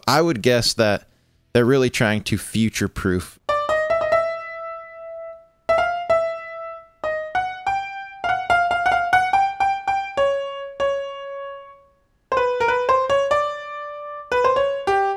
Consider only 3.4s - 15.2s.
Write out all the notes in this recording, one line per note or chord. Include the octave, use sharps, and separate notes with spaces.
D5
D#5
E5
D#5
E5
E5
F5
E5
D#5
F#5
G5
F5
F#5
F5
F5
F#5
F5
F#5
G5
G5
G5
C#5
C#5
C5
B4
A#4
B4
C5
C#5
D5
B4
C5
C#5
G4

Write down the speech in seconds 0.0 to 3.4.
I would guess that they're really trying to future proof